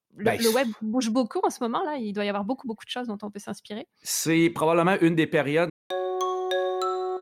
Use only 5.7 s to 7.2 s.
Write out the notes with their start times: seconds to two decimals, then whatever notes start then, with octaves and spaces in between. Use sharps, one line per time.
5.90 F#4 C#5
6.21 C#6
6.51 C#5
6.82 E6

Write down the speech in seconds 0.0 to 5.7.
le, ben, web bouge beaucoup en ce moment, là. Il doit y avoir beaucoup, beaucoup de choses dont on peut s'inspirer. C'est probablement une des périodes.